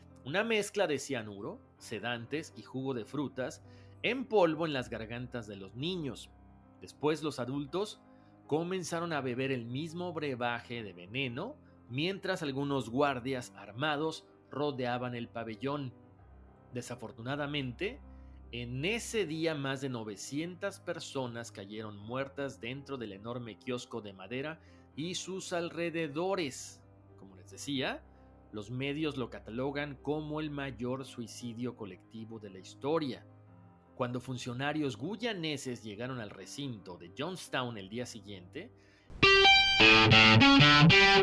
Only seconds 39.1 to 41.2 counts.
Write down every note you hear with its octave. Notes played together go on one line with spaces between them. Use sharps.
G4
G5
A2
A2
C#4
D3
G3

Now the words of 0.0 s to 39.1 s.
una mezcla de cianuro, sedantes y jugo de frutas en polvo en las gargantas de los niños, Después los adultos comenzaron a beber el mismo brebaje de veneno mientras algunos guardias armados rodeaban el pabellón. Desafortunadamente, en ese día más de 900 personas cayeron muertas dentro del enorme kiosco de madera y sus alrededores. Como les decía, los medios lo catalogan como el mayor suicidio colectivo de la historia. Cuando funcionarios guyaneses llegaron al recinto de Johnstown el día siguiente,